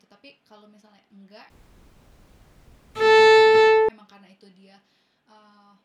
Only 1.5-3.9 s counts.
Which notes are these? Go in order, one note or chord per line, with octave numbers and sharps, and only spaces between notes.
A4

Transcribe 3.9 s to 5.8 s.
emang karena itu dia uh,